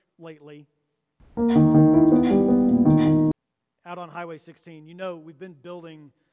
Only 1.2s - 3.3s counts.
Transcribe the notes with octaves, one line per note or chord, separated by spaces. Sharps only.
A#3
D#3
D#3
E4
B3
G3
B3
A#2
D#3
D#3